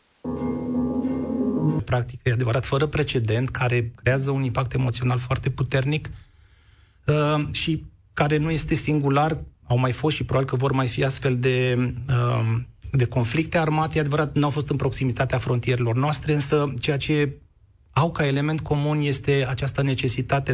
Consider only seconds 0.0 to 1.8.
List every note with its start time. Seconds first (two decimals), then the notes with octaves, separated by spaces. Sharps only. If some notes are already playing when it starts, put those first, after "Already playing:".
0.24 E2
0.40 E2
0.57 E2
0.74 E2
0.90 C4
1.07 E2
1.23 C4
1.40 G#3
1.57 D#3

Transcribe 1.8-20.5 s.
practică, e adevărat, fără precedent, care creează un impact emoțional foarte puternic uh, și care nu este singular, au mai fost și probabil că vor mai fi astfel de, uh, de conflicte armate, e adevărat, nu au fost în proximitatea frontierelor noastre, însă ceea ce au ca element comun este această necesitate